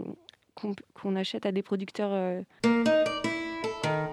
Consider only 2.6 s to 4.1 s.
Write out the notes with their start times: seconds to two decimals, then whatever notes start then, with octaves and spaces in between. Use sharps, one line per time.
2.64 A#3
2.86 D#4
3.06 D5
3.24 E4
3.64 A4
3.83 D#3